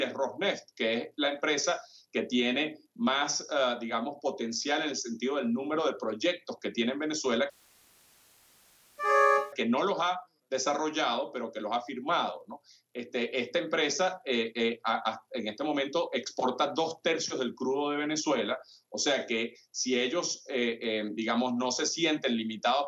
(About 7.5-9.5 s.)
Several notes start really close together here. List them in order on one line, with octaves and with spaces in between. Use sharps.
D5 G#4 C#5